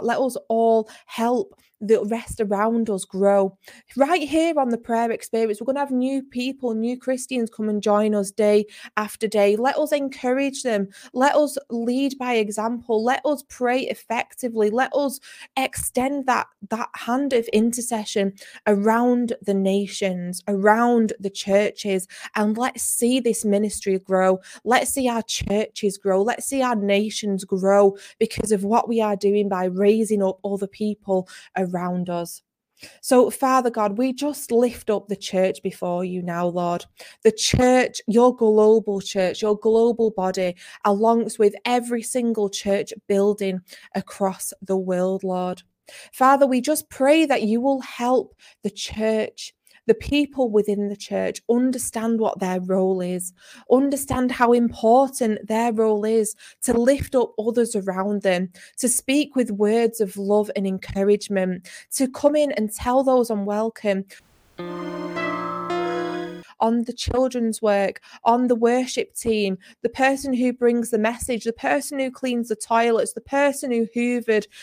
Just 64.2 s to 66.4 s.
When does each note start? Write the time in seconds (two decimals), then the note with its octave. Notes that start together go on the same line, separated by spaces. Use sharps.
64.59 F3 D4 D#4 C6
65.16 A#2 E5
65.70 D#4 F4 B4 G#6